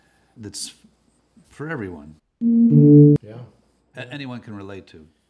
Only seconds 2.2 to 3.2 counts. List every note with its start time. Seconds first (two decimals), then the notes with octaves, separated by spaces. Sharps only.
2.42 A#3
2.71 D3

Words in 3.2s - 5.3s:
Yeah. Anyone can relate to.